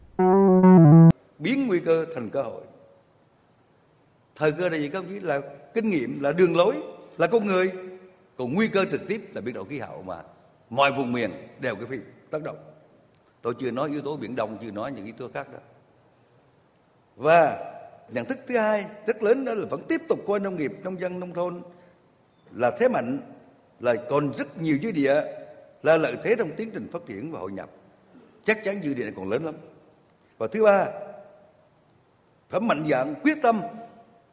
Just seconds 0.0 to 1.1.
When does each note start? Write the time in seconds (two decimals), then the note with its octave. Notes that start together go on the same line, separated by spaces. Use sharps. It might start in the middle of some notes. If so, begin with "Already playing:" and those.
0.19 F#3
0.33 G3
0.48 F#3
0.63 F#3
0.77 E3
0.85 D3
0.92 E3